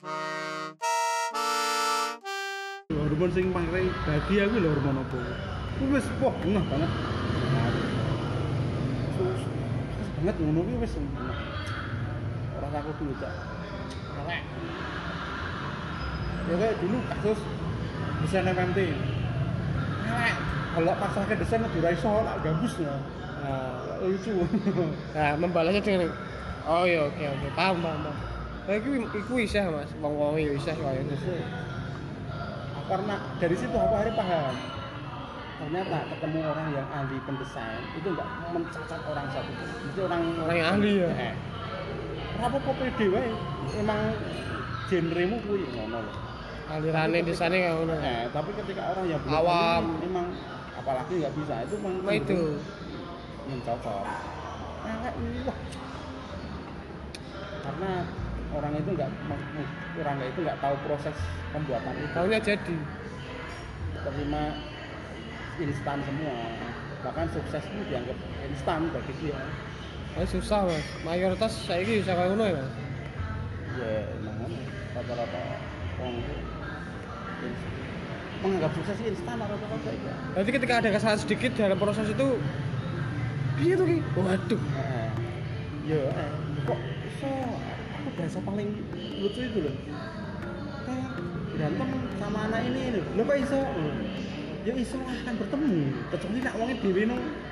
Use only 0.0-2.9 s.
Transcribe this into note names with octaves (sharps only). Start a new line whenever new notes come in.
D#3 F#3 D#4
A#4 E5
A#3 D4 A4
G4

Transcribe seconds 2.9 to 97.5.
hormon sing paling bagi aku lho hormon apa wis wah ngeh banget. Terus terus banget ngono kuwi wis. Ora aku dulu cak. Elek ya kayak dulu kasus desain MMT elek kalau pas akhir desain lebih raiso lah gabus ya. Nah, lucu. Nah, membalasnya dengan Oh iya, oke oke, paham paham. paham. Nah, iku isih Mas, yo isih koyo ngono. karena dari situ aku akhirnya paham ternyata ketemu orang yang ahli pendesain itu enggak mencacat orang satu itu orang Orang yang ahli ya. eh, apa kok pede wae emang genremu kuwi ngono lho Alirane desane kayak ngono. eh tapi ketika orang yang belum Awam. ahli, emang apalagi nggak bisa itu memang Nah itu. mencocok elek wah karena orang itu nggak orang itu nggak tahu proses pembuatan itu Taunya jadi. terima instan semua bahkan sukses itu dianggap instan bagi dia Oh, susah Mas. Mayoritas saiki bisa kayak ngono ya. Mas? ya emang rata-rata orang menganggap sukses instan rata-rata gitu Berarti ketika ada kesalahan sedikit dalam proses itu piye tuh ki? Waduh. Nah, ya eh, kok iso aku bahasa paling lucu itu loh kayak berantem sama anak ini loh lo kok iso ya iso akan bertemu. Kecuali nak wongnya dewi nang